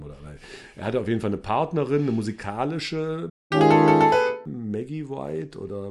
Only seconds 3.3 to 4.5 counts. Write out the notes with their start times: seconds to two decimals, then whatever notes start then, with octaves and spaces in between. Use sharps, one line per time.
3.52 D#3 G#3 C#4 F4 G4
3.61 G#4
3.70 A4
3.88 A4
4.01 A4
4.12 B4